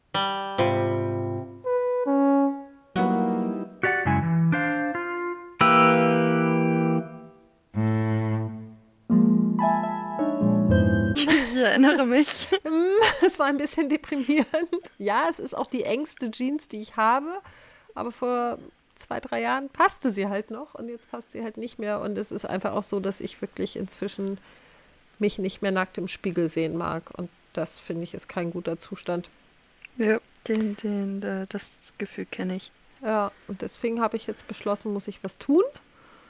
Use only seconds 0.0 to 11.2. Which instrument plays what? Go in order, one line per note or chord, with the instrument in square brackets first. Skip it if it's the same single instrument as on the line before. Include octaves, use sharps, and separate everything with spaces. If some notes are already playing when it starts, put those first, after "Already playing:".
[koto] G3
[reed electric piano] G#2 F4 B5 [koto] C3
[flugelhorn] B4
C#4
[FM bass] F#3 [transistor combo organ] G3 D#4 E4 [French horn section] A#3 [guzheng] B3 F#4
[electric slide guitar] F#4 G4 D5 E5 F#5
F#2 C#3 G#3 E4 G#5
E3
D4 C5 F5
F4
[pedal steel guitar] E3 A#3 G4 B4 E6
[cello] A2
[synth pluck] F3 G#3 A#3
E5 G#5 A5 B5
E5
D4 D#4 C#5 E5
A#2 F3 G#3
F2 G#2 B3 E4 C5 G6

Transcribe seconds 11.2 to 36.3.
ich, ich erinnere mich. Es war ein bisschen deprimierend. Ja, es ist auch die engste Jeans, die ich habe, aber vor zwei, drei Jahren passte sie halt noch und jetzt passt sie halt nicht mehr. Und es ist einfach auch so, dass ich wirklich inzwischen mich nicht mehr nackt im Spiegel sehen mag. Und das finde ich ist kein guter Zustand. Ja, den, den, äh, das Gefühl kenne ich. Ja, und deswegen habe ich jetzt beschlossen, muss ich was tun.